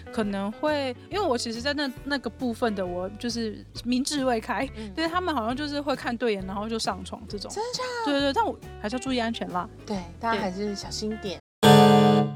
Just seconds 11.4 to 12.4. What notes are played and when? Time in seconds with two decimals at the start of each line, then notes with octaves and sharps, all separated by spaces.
11.63 G#2 D3 D4 D#4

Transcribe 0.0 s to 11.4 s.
可能会，因为我其实，在那那个部分的我就是明智未开，但是他们好像就是会看对眼，然后就上床这种。真的？对对，但我还是要注意安全啦。对，大家还是小心点。